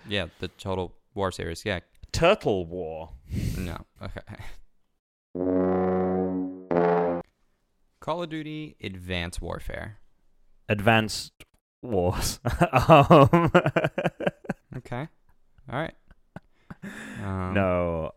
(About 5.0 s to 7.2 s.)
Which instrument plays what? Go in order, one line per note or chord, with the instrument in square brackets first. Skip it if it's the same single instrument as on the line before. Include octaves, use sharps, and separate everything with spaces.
[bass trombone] F#2
F2